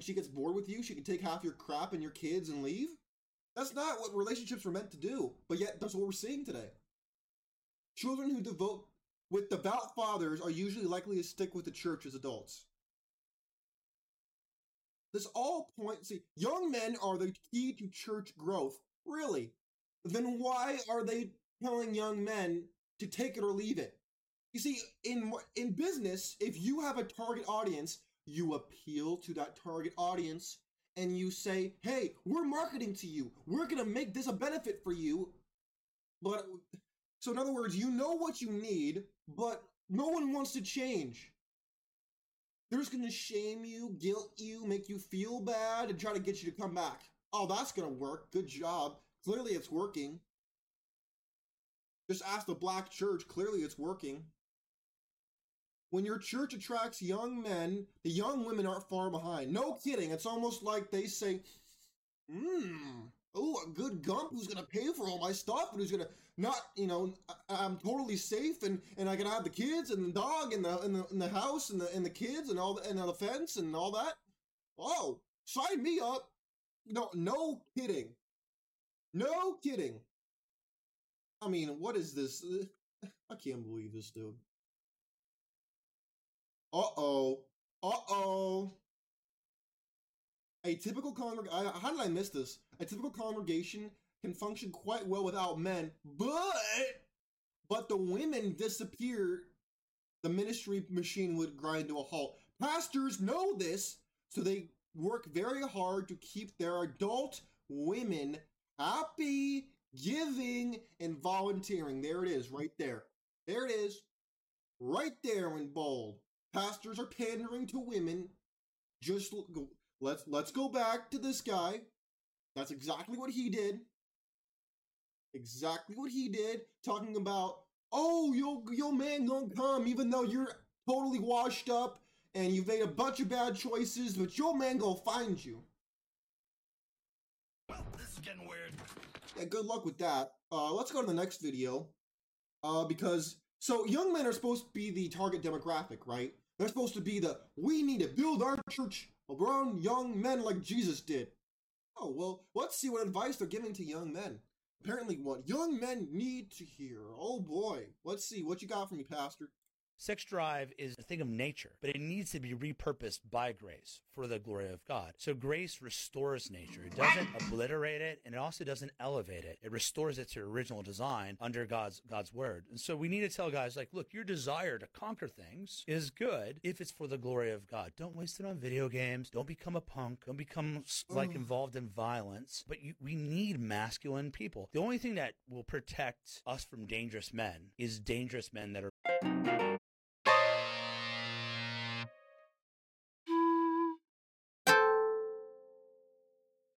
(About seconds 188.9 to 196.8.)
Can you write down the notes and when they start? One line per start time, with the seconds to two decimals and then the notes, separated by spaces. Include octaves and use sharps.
189.05 C5 F5
189.22 F#2 C3 D#4
189.44 B2 A#3 D#4 F4 F#4 F5
189.59 G2 F#4 A4 A#4
190.26 A#2 C5 C#5 D#5 A5
193.27 E4
194.67 A4 C5 G5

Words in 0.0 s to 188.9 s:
she gets bored with you, she can take half your crap and your kids and leave? That's not what relationships were meant to do, but yet that's what we're seeing today. Children who devote with devout fathers are usually likely to stick with the church as adults. This all points, see, young men are the key to church growth. Really? Then why are they telling young men to take it or leave it? You see, in in business, if you have a target audience, you appeal to that target audience and you say, "Hey, we're marketing to you. We're going to make this a benefit for you." But so in other words, you know what you need, but no one wants to change. They're just gonna shame you, guilt you, make you feel bad, and try to get you to come back. Oh, that's gonna work. Good job. Clearly it's working. Just ask the black church. Clearly it's working. When your church attracts young men, the young women aren't far behind. No kidding. It's almost like they say, hmm, oh, a good gump who's going to pay for all my stuff and who's going to not, you know, I, am totally safe and, and I can have the kids and the dog and the, and the, and the house and the, and the kids and all the, and the fence and all that. Oh, sign me up. No, no kidding. No kidding. I mean, what is this? I can't believe this, dude. Uh oh. Uh oh a typical congregation, how did I miss this? A typical congregation can function quite well without men, but but the women disappear, the ministry machine would grind to a halt. Pastors know this, so they work very hard to keep their adult women happy, giving, and volunteering. There it is, right there. There it is, right there in bold. Pastors are pandering to women. Just let's let's go back to this guy. That's exactly what he did. Exactly what he did, talking about, oh, your your man gonna come, even though you're totally washed up and you've made a bunch of bad choices, but your man gonna find you. Well, this is getting weird. Yeah, good luck with that. Uh, let's go to the next video. Uh, because so young men are supposed to be the target demographic, right? They're supposed to be the we need to build our church around young men like Jesus did. Oh well, let's see what advice they're giving to young men. Apparently, what young men need to hear. Oh boy, let's see what you got for me, Pastor. Sex drive is a thing of nature, but it needs to be repurposed by grace for the glory of God. So grace restores nature. It doesn't obliterate it, and it also doesn't elevate it. It restores it to original design under God's God's word. And so we need to tell guys like, look, your desire to conquer things is good if it's for the glory of God. Don't waste it on video games. Don't become a punk. Don't become like involved in violence. But you, we need masculine people. The only thing that will protect us from dangerous men is dangerous men that are